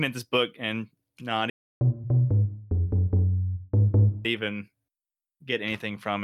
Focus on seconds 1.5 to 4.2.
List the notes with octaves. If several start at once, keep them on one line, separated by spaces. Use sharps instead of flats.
B2
A#2
B2
G#2
F2
F#2
F#2
G#2
G#2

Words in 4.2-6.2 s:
even get anything from